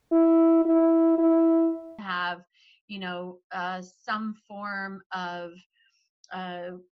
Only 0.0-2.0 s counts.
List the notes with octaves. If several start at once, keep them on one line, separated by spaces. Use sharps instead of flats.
E4
E4
E4